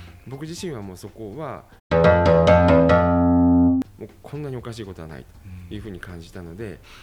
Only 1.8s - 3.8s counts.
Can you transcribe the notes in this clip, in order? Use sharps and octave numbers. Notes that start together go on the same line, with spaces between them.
E2
F2
E2
F2
E2
F2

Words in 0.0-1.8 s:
僕自身はもうそこは